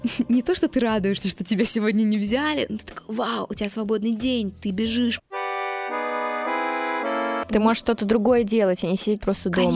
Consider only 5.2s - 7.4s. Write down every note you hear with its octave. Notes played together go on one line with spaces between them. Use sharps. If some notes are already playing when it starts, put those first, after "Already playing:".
G4 B4 D5 F#5
B3 D#4 G#4 B4 D5
C4 E4 G#4 B4
A#3 C#4 E4 A4